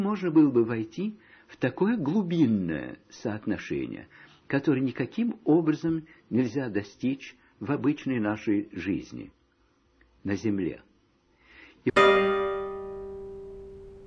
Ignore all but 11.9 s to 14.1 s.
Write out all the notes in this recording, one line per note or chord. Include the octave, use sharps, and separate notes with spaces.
G3 D#5 F5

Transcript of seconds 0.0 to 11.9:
можно было бы войти в такое глубинное соотношение, которое никаким образом нельзя достичь в обычной нашей жизни на земле. И